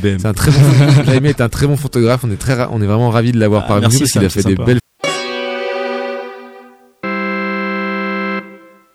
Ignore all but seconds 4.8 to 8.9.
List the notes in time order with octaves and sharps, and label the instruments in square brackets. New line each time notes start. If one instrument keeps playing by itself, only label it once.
[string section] B3 G4 [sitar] F#4 C#5
[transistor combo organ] G3 E4 C5